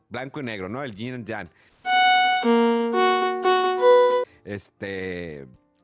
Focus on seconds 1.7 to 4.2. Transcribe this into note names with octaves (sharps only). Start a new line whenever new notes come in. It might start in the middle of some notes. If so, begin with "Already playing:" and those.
F#5
A#3
F#4
F#4
B4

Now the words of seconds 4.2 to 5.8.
Este.